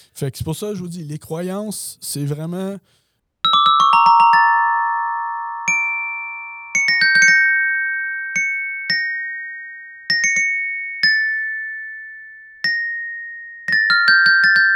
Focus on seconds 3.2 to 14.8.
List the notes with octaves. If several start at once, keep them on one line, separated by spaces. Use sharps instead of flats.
E6
D6
E6
C#6
A#5
A#5
A#5
A6
D7
C#7
A#6
G6
G6
C#7
A#6
C#7
A#6
A#6
C#7
C#7
A6
A#6
A#6
A6
F6
G6
G6
A6
G6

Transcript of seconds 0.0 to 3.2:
Fait que c'est pour ça que je vous dis, les croyances, c'est vraiment.